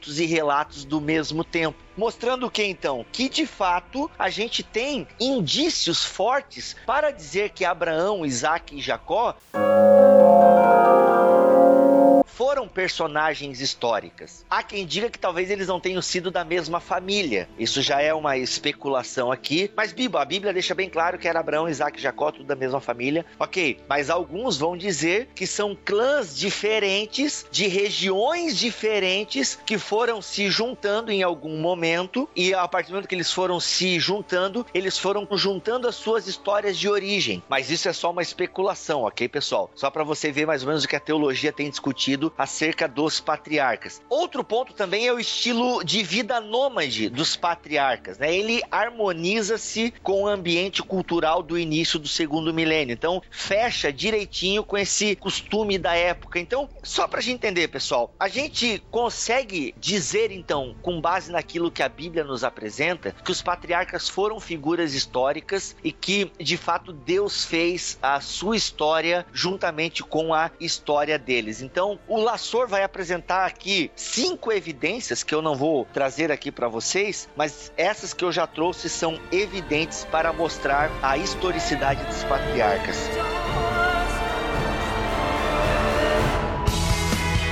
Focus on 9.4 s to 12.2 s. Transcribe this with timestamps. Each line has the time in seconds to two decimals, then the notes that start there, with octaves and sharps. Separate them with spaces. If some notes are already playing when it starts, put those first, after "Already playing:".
9.54 G#2 C#5
9.77 G#2
9.98 C4
10.19 F3
10.41 A#2 C5
10.56 A#4
10.64 A#2
10.70 G#4
10.84 C4 G4
10.99 G#4
11.07 G3
11.14 C5
11.28 C#3
11.50 C#3
11.72 C4
11.93 F3